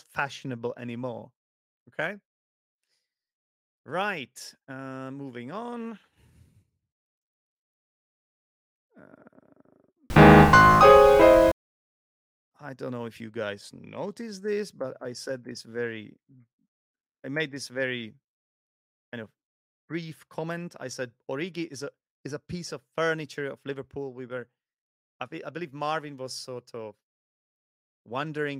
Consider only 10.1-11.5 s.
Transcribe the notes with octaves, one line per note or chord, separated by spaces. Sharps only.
D#2 D#3 E3 G#3
G#1 C6 F#6
G#4 C5 C#5 G5 D#6
E4 C5 D#5